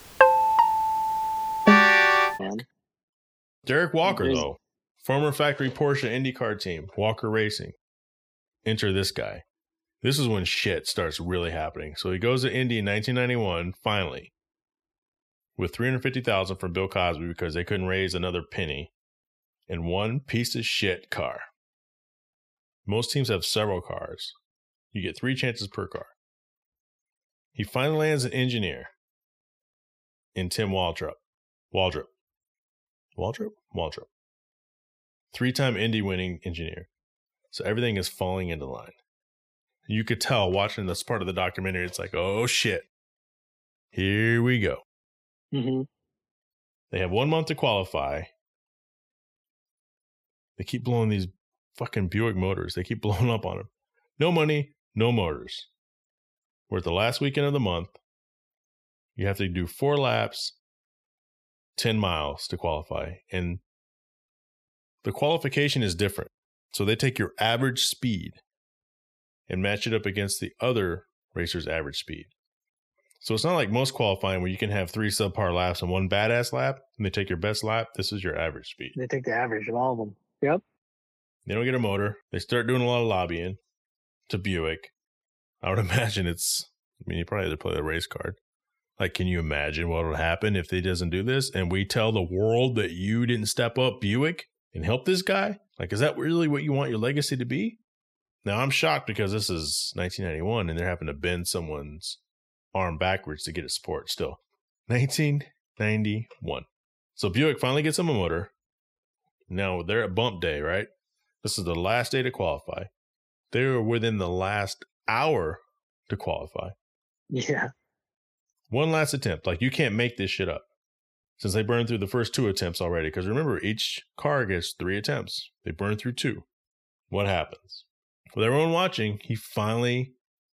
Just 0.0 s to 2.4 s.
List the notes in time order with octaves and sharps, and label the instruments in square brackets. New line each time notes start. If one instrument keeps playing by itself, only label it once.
[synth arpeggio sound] C5 [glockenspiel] A5
[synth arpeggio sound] A#5
[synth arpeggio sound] G#3 [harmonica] F#4 G4 D5 [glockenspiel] A6